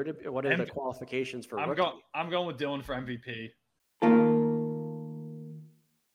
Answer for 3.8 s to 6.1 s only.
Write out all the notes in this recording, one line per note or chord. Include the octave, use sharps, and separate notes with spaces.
D#3 A3 A#3 F4 A4